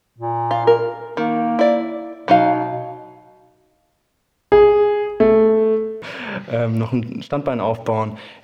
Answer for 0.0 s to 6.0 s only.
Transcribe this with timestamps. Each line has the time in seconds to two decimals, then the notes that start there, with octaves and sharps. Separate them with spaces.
0.18 A#2
0.51 F4
0.67 A#4
1.17 D#3 A#3
1.59 E4 D5
2.28 B2 F#3 D#4 F5
4.52 G#4
5.20 A3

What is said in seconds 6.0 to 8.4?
ähm, noch ein Standbein aufbauen